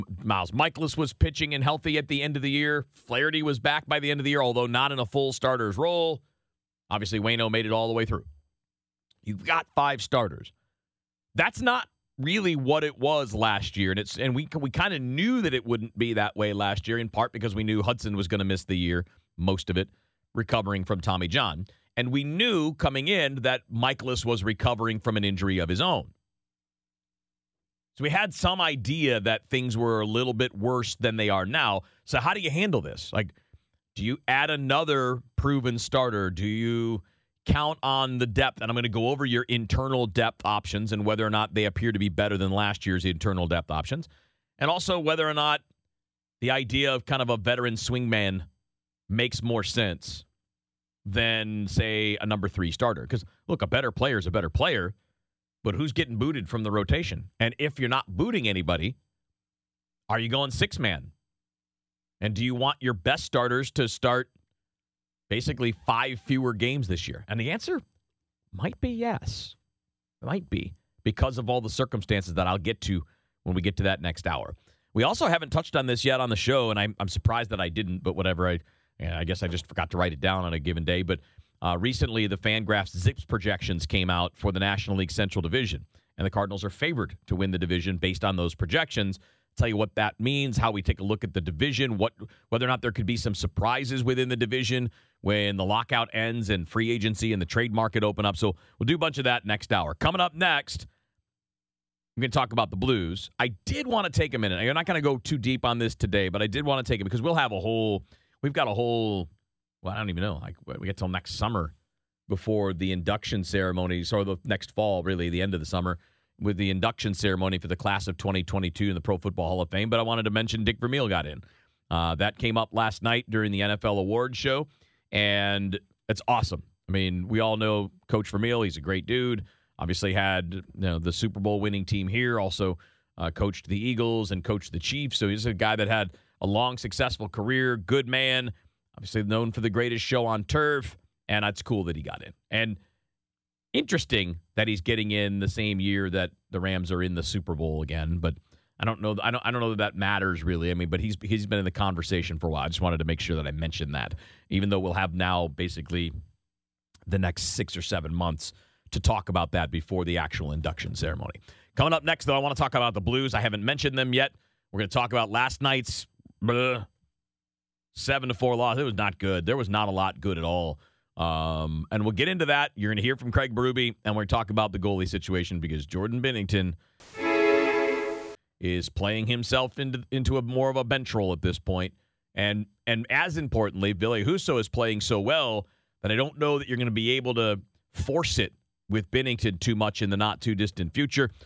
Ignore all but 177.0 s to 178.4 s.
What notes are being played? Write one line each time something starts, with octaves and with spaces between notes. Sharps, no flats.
C#4 E4 G#4 A4